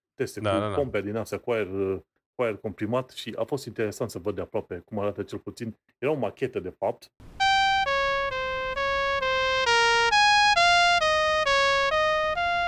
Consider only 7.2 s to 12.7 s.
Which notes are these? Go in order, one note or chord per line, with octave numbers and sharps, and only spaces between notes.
G5
C#5
C5
C#5
C5
A#4
G#5
F5
D#5
C#5
D#5
F5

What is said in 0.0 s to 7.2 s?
teste da, cu da, da. pompe din astea, cu aer, cu aer comprimat și a fost interesant să văd de aproape cum arată cel puțin. Era o machetă, de fapt,